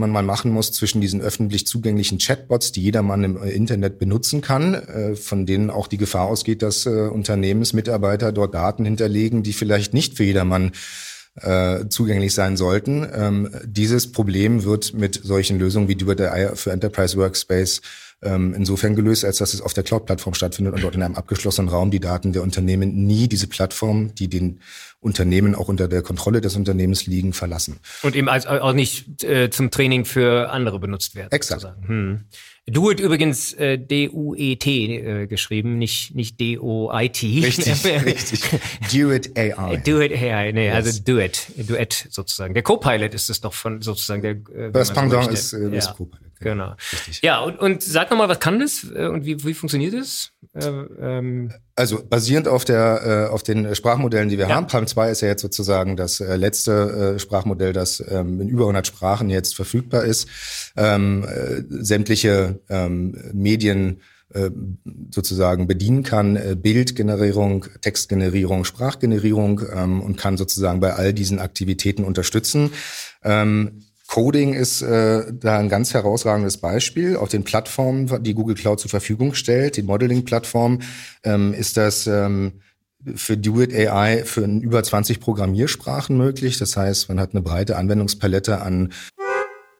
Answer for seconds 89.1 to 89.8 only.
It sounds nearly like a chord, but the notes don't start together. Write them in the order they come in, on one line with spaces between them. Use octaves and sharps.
G4 B4 C5 G#4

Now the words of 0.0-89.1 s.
man mal machen muss zwischen diesen öffentlich zugänglichen Chatbots, die jedermann im Internet benutzen kann, äh, von denen auch die Gefahr ausgeht, dass äh, Unternehmensmitarbeiter dort Daten hinterlegen, die vielleicht nicht für jedermann äh, zugänglich sein sollten. Ähm, dieses Problem wird mit solchen Lösungen wie DuerDI für Enterprise Workspace ähm, insofern gelöst, als dass es auf der Cloud-Plattform stattfindet und dort in einem abgeschlossenen Raum die Daten der Unternehmen nie diese Plattform, die den Unternehmen auch unter der Kontrolle des Unternehmens liegen, verlassen. Und eben als, auch nicht äh, zum Training für andere benutzt werden. Exakt. Hm. Do it übrigens äh, D-U-E-T äh, geschrieben, nicht, nicht D-O-I-T. Richtig, richtig. Do it AI. Do it AI, nee, also yes. also do it sozusagen. Der Copilot ist es doch von sozusagen der. Äh, das Pendant so ist, äh, ist Copilot. Genau. Richtig. Ja, und, und sag nochmal, was kann das äh, und wie, wie funktioniert es? Äh, ähm. Also basierend auf der äh, auf den Sprachmodellen, die wir ja. haben. Palm 2 ist ja jetzt sozusagen das äh, letzte äh, Sprachmodell, das ähm, in über 100 Sprachen jetzt verfügbar ist. Ähm, äh, sämtliche ähm, Medien sozusagen bedienen kann, Bildgenerierung, Textgenerierung, Sprachgenerierung ähm, und kann sozusagen bei all diesen Aktivitäten unterstützen. Ähm, Coding ist äh, da ein ganz herausragendes Beispiel. Auf den Plattformen, die Google Cloud zur Verfügung stellt, die Modeling-Plattform, ähm, ist das ähm, für Duet AI für über 20 Programmiersprachen möglich. Das heißt, man hat eine breite Anwendungspalette an